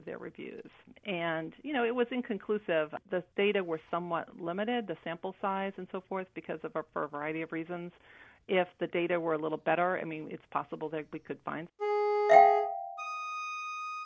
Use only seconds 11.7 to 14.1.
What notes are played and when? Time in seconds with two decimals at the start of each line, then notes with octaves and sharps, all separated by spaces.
11.81 G#4
12.30 E5 F5 G5
12.98 D#6